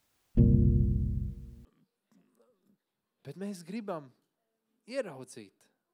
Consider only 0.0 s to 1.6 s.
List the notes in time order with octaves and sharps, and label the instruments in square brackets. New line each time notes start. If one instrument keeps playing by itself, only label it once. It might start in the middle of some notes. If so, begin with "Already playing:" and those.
[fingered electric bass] F#1 C2 A#2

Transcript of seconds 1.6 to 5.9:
Bet mēs gribam ieraudzīt